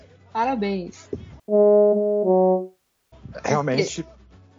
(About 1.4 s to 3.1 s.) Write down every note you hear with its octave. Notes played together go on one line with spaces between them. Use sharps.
G#3
G#3
F#3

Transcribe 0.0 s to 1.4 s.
É. parabéns.